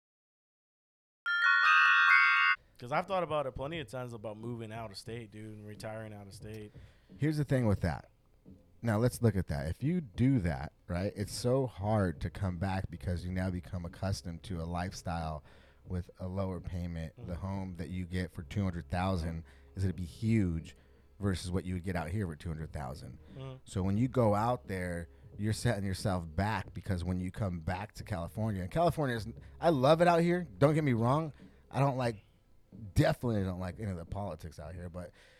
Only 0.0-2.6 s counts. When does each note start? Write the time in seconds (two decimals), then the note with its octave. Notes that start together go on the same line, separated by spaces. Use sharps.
1.26 F6 A6
1.42 C#6 F#6 A#6
1.63 D6 D#6 G6 D#7 E7
1.86 F#6
2.08 C#6 D6 F#6 C7 C#7
2.37 F7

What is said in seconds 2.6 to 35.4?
Because I've thought about it plenty of times about moving out of state, dude, and retiring out of state. here's the thing with that. Now let's look at that. If you do that, right, it's so hard to come back because you now become accustomed to a lifestyle with a lower payment. The mm-hmm. home that you get for two hundred thousand is going to be huge versus what you would get out here for two hundred thousand. Mhm. So when you go out there, you're setting yourself back because when you come back to California, and California is, I love it out here. Don't get me wrong. I don't like, definitely don't like any of the politics out here, but